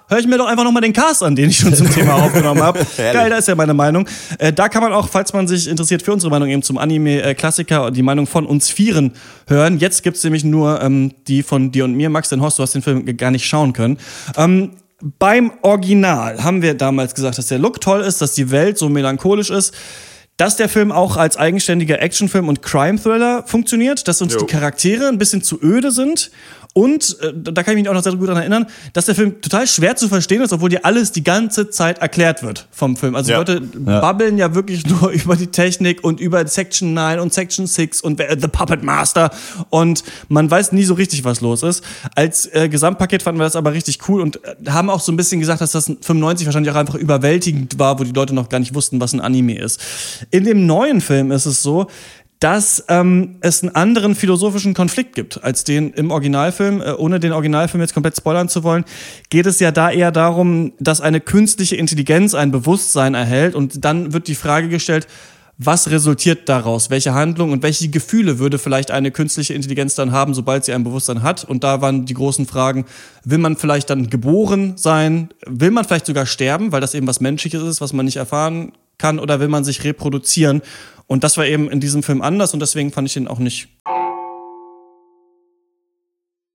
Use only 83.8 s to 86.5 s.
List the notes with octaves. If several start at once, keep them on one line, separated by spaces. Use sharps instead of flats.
F4 C5 F#5 G5 A5 C#6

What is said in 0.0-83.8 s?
Hör ich mir doch einfach nochmal den Cast an, den ich schon zum Thema aufgenommen habe. Geil, da ist ja meine Meinung. Äh, da kann man auch, falls man sich interessiert für unsere Meinung eben zum Anime-Klassiker und die Meinung von uns Vieren hören. Jetzt gibt's nämlich nur ähm, die von dir und mir. Max, denn Horst, du hast den Film gar nicht schauen können. Ähm, beim Original haben wir damals gesagt, dass der Look toll ist, dass die Welt so melancholisch ist dass der Film auch als eigenständiger Actionfilm und Crime-Thriller funktioniert, dass uns jo. die Charaktere ein bisschen zu öde sind und äh, da kann ich mich auch noch sehr gut daran erinnern, dass der Film total schwer zu verstehen ist, obwohl dir alles die ganze Zeit erklärt wird vom Film. Also ja. Leute ja. babbeln ja wirklich nur über die Technik und über Section 9 und Section 6 und The Puppet Master und man weiß nie so richtig, was los ist. Als äh, Gesamtpaket fanden wir das aber richtig cool und äh, haben auch so ein bisschen gesagt, dass das 95 wahrscheinlich auch einfach überwältigend war, wo die Leute noch gar nicht wussten, was ein Anime ist. In dem neuen Film ist es so, dass ähm, es einen anderen philosophischen Konflikt gibt als den im Originalfilm. Äh, ohne den Originalfilm jetzt komplett spoilern zu wollen, geht es ja da eher darum, dass eine künstliche Intelligenz ein Bewusstsein erhält und dann wird die Frage gestellt, was resultiert daraus? Welche Handlung und welche Gefühle würde vielleicht eine künstliche Intelligenz dann haben, sobald sie ein Bewusstsein hat? Und da waren die großen Fragen, will man vielleicht dann geboren sein? Will man vielleicht sogar sterben, weil das eben was Menschliches ist, was man nicht erfahren kann? Oder will man sich reproduzieren? Und das war eben in diesem Film anders und deswegen fand ich ihn auch nicht